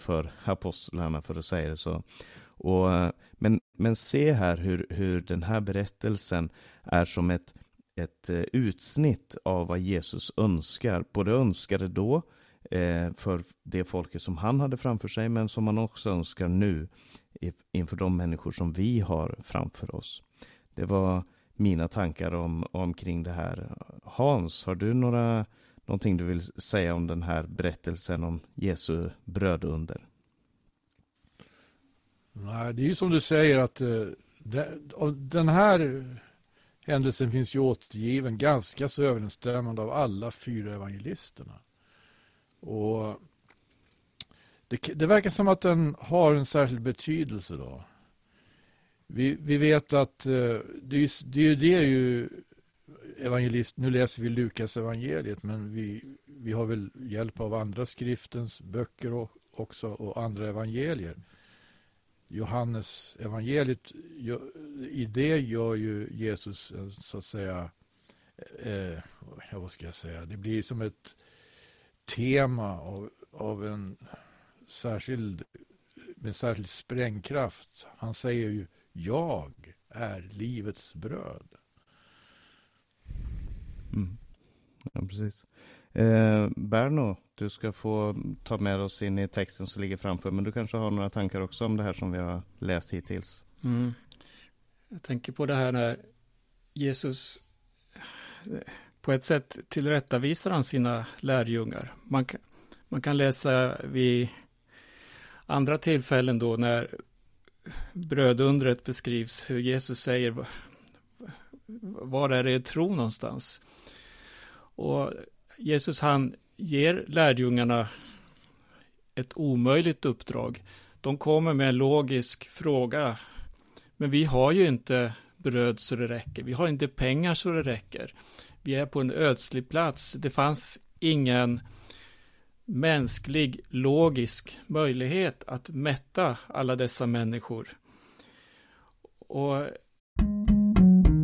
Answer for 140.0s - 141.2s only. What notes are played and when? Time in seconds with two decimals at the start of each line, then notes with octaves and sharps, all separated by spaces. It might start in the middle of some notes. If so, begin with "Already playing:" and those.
140.19 G#3
140.48 G#3
140.76 F#3
141.05 D#3